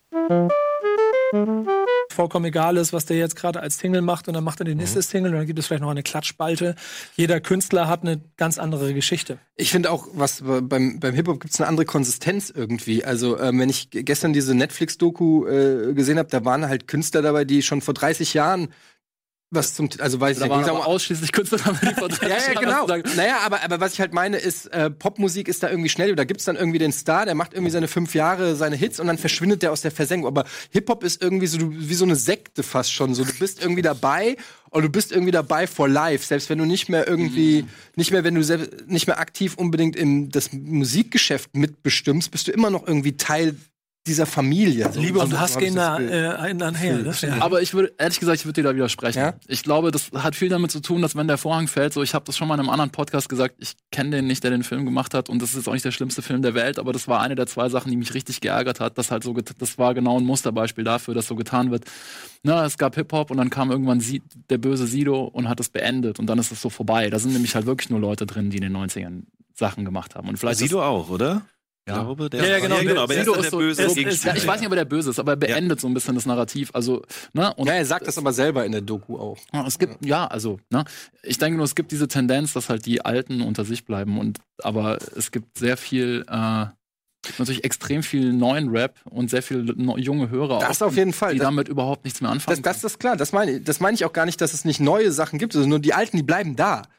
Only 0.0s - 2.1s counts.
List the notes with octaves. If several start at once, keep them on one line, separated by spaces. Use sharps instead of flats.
E4
F3
D5
G#4
A4
C5
G#3
A3
G4
B4